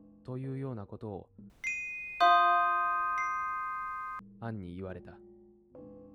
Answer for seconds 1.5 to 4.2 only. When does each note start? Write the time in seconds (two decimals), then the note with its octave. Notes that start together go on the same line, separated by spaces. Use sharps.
1.64 C7 D#7
2.20 F4 C#5 F5 C6 D#6 G6
3.18 C7